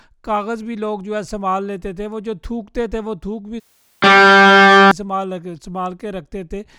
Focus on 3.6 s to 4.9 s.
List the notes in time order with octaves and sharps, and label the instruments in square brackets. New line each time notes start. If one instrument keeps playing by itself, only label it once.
[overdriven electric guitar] G3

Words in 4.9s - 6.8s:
سنبھال سنبھال کے رکھتے تھے۔